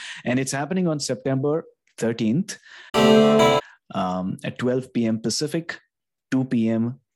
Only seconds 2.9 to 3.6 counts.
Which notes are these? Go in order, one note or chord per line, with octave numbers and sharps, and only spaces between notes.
D3 A3 C4 G4
D3 C4 E4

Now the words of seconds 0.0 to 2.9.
And it's happening on september 13th